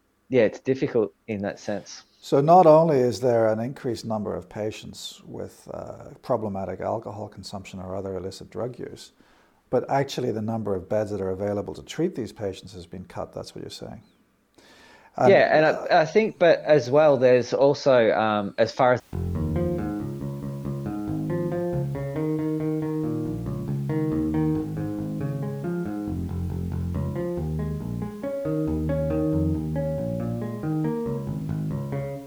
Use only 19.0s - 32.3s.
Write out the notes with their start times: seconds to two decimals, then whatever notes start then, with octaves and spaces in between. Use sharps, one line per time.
19.13 F1
19.35 D#2
19.56 F3
19.78 G#2
20.00 C#2
20.21 C#2
20.43 C#2
20.65 C#2
20.86 G#2
21.08 G#1
21.30 F3
21.52 F3
21.73 C#2
21.95 C#3
22.16 D#3
22.39 D#3
22.60 D#3
22.82 D#3
23.04 A#2
23.25 A#1
23.46 C#2
23.68 C#2
23.89 D#3
24.12 D#2
24.34 D#3
24.55 G#1
24.77 G#2
24.99 G#1
25.21 C#3
25.43 G#3
25.64 F3
25.86 G#2
26.08 F1
26.29 F1
26.50 F1
26.72 F1
26.94 C#2
27.16 F3
27.37 D#2
27.59 G#3
27.80 A#1
28.02 G#3
28.23 C#4
28.45 D#3
28.67 D#2
28.89 C#4
29.10 D#3
29.33 F2
29.54 D#2
29.76 C#4
29.98 A#1
30.20 A#2
30.42 G#3
30.63 D#3
30.84 A#3
31.06 C#2
31.27 G#1
31.49 G#1
31.71 C#2
31.92 C#3